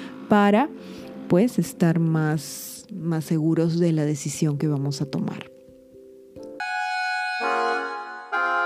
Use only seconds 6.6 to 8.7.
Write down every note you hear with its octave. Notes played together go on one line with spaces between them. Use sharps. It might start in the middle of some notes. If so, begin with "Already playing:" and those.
Already playing: F#5 G#5
A#3 C#4 F4 G#4
C4 F4 G#4 F5 G5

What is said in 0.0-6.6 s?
para pues estar más, más seguros de la decisión que vamos a tomar.